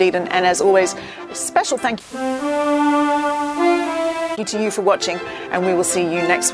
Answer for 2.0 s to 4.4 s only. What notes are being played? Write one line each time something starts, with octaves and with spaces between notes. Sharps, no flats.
C4
D4
F4
E4